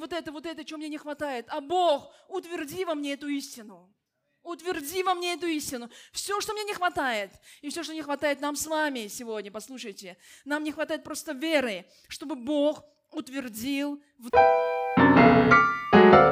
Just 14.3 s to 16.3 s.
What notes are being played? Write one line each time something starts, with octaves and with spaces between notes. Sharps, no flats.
B4 E5 G5
F#2 C3 D4 A6
F1 B1 C#3 C7
D6 F6 B6 C#7 F7
F#3 G#3 A3 F#4 G#4
D#1 C4 D5 F5 F#5 E6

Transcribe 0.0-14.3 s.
вот это, вот это, чего мне не хватает, а Бог, утверди во мне эту истину. Утверди во мне эту истину. Все, что мне не хватает, и все, что не хватает нам с вами сегодня, послушайте, нам не хватает просто веры, чтобы Бог утвердил в